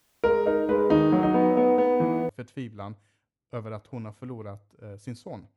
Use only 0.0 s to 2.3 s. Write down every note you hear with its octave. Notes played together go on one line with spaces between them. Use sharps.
G#3 A#4
D#4 A#4
G#3 B4
D#3 D#4
F#3
D#4
B3
B3
B3
E3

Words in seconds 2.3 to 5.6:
förtvivlan över att hon har förlorat eh, sin son.